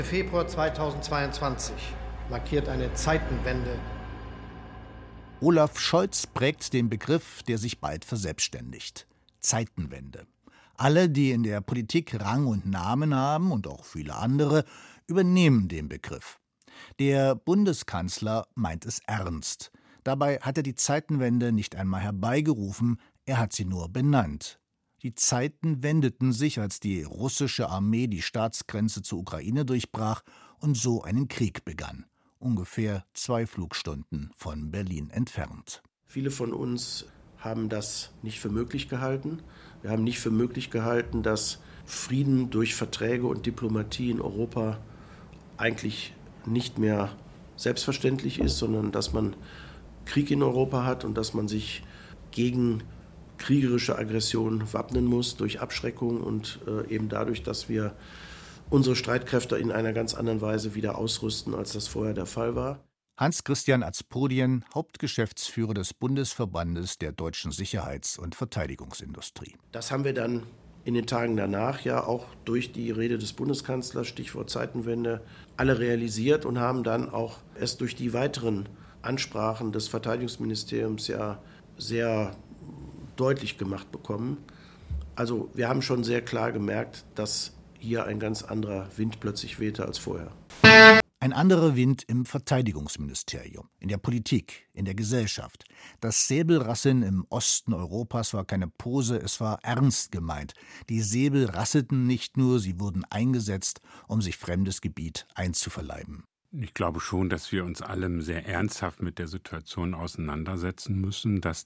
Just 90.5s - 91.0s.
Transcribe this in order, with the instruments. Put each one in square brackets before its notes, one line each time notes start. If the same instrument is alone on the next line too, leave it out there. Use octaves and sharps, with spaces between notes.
[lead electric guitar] A3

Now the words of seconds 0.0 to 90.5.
Februar 2022 markiert eine Zeitenwende. Olaf Scholz prägt den Begriff, der sich bald verselbstständigt. Zeitenwende. Alle, die in der Politik Rang und Namen haben und auch viele andere, übernehmen den Begriff. Der Bundeskanzler meint es ernst. Dabei hat er die Zeitenwende nicht einmal herbeigerufen, er hat sie nur benannt. Die Zeiten wendeten sich, als die russische Armee die Staatsgrenze zur Ukraine durchbrach und so einen Krieg begann, ungefähr zwei Flugstunden von Berlin entfernt. Viele von uns haben das nicht für möglich gehalten. Wir haben nicht für möglich gehalten, dass Frieden durch Verträge und Diplomatie in Europa eigentlich nicht mehr selbstverständlich ist, sondern dass man Krieg in Europa hat und dass man sich gegen kriegerische Aggression wappnen muss durch Abschreckung und äh, eben dadurch, dass wir unsere Streitkräfte in einer ganz anderen Weise wieder ausrüsten, als das vorher der Fall war. Hans-Christian Azpodien, Hauptgeschäftsführer des Bundesverbandes der deutschen Sicherheits- und Verteidigungsindustrie. Das haben wir dann in den Tagen danach ja auch durch die Rede des Bundeskanzlers, Stichwort Zeitenwende, alle realisiert und haben dann auch erst durch die weiteren Ansprachen des Verteidigungsministeriums ja sehr deutlich gemacht bekommen. Also wir haben schon sehr klar gemerkt, dass hier ein ganz anderer Wind plötzlich wehte als vorher.